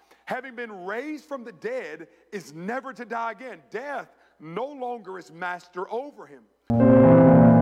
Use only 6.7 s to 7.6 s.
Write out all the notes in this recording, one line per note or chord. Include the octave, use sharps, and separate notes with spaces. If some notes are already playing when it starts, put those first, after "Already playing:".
Already playing: A#2
C3 C5
E3
A#2